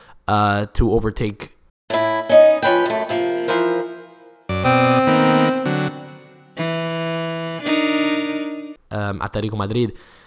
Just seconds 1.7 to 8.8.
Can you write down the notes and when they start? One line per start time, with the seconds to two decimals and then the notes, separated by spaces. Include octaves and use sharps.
1.90 A2 E4
2.29 C#4 D#4 D#5
2.62 F3 C#4 B4 G5
2.86 F#2 A3
3.09 C3 F3 A#3
3.48 E3 F3 A#4 C5
4.49 F#2 D5
4.64 B2 C4 D5 D#6
5.07 D#3 A#3 B3
5.65 D3 F#3
6.57 E3
7.63 D4 D#4 A#4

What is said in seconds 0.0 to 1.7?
uh, to overtake